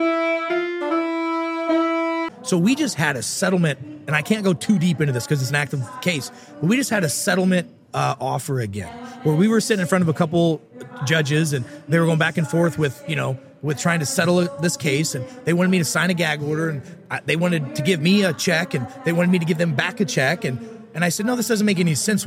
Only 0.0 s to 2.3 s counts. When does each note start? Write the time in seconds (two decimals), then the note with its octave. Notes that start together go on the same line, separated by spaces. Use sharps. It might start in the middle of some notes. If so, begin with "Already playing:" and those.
Already playing: E4
0.50 F4
0.81 D4
0.90 E4
1.69 E4